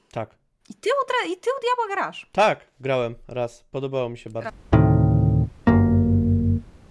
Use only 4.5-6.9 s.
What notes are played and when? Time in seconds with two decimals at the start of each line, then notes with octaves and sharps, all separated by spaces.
4.73 D2 A2 C3 D#3
5.67 G1 F#2 A#3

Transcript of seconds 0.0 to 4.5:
Tak. I ty u, Dre- i ty u Diabła grasz. Tak, grałem raz. Podobało mi się bardzo.